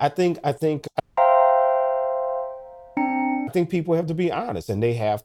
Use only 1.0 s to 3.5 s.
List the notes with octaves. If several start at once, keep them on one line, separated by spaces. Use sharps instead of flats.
C5 E5 F5 G5 A#5 C6
C4 D4 G5 A#5 C#7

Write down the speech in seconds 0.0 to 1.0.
I think I think I